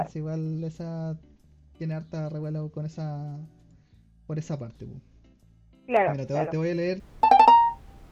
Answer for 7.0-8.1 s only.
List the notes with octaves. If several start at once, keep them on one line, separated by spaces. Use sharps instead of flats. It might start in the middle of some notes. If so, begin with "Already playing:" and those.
A5
G5
A5
A#5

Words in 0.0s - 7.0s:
Entonces igual esa tiene harta revuelo con esa por esa parte. pu. Claro, Mira, te, claro, te voy a leer